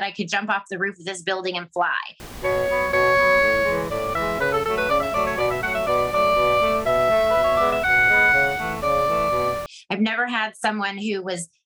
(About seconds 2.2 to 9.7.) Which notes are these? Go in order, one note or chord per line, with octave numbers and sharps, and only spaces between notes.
B2 C#5
F#3 B3
B2 C#5
F#3 B3
A2
E3 G#3
A2 D5
E3 G#3 E5
C#3 B4
A4
F#3 A3 A4
B4
C#3 D5
E5
F#3 A3 D5
C#5
B2 D5
E5
F#3 A3 F#5
E5
B2 D5
F#3 A3 D5
B2
A3
B2 E5
A3
B2 B4
C#5
G#3 B3 D5
E5
B2 F#5
G#3 B3
C#3
E3 A3
C#3 D5
E3 A3
B2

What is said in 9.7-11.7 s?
I've never had someone who was